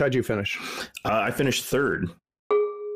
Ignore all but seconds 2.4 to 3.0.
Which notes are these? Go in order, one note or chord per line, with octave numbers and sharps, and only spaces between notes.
G#4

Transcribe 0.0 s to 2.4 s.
How'd you finish? Uh, I finished third.